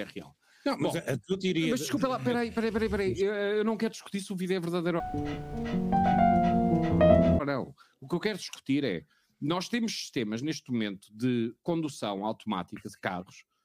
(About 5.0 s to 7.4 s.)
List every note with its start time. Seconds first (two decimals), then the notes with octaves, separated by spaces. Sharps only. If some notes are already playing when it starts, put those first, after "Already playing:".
Already playing: F#5
5.14 D3
5.34 D3
5.53 A#3
5.73 F#3
5.92 F#1 G5
6.06 F#5
6.12 F#1
6.18 F5
6.31 F3
6.51 A#3
6.71 E3
6.90 F2
7.01 D#5
7.10 E1 E5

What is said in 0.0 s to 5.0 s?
real. Não, mas Bom. Mas desculpa lá, peraí, peraí, peraí, peraí. Eu, eu não quero discutir se o vídeo é verdadeiro